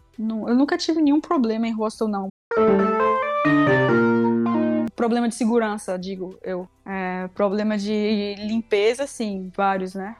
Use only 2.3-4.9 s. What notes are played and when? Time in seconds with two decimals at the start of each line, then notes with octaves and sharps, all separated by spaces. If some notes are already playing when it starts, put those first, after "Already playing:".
2.51 A#4
2.57 A3 A4
2.67 G3
2.79 A3 A4
3.00 C5
3.22 D5
3.45 D3 D#5
3.66 C3 D5
3.88 A#2 A#4
4.46 F4
4.54 D#4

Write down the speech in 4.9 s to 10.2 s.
Problema de segurança, digo eu. É, problema de limpeza, sim, vários, né?